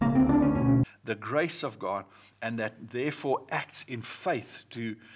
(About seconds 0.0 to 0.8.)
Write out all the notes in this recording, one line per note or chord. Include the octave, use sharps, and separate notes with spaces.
C#3 A#3
C4
D2
D4
D2
C#4
B2 C#4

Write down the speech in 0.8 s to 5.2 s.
the grace of God, and that therefore acts in faith to,